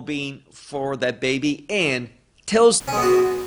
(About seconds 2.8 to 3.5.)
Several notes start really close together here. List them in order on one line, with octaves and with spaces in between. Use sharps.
C#4 G#3 B3 F#4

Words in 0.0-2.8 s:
being for that baby and tells